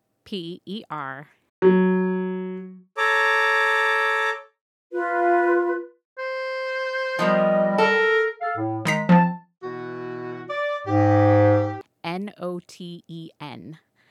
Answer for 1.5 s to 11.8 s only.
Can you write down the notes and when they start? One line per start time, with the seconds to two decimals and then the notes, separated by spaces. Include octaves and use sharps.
1.62 F#3
2.98 A4 C#5 A#5 D6
4.92 F4 B4
6.19 C5
7.19 F3 G3 B3 A#4 D#5
7.78 A4 A#4
8.41 A4 F5
8.57 A2
8.85 D#3 G#3 A#5 B6
9.09 F3 C4 A5
9.63 B2 E3 F#4
10.49 D5
10.87 G#2 G4